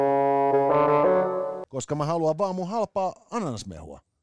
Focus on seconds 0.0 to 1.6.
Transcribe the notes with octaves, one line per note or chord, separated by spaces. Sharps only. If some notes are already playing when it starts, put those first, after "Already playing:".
Already playing: C#3
C#3
D3
D3
F#3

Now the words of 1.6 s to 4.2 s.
Koska mä haluan vaan mun halpaa ananasmehua.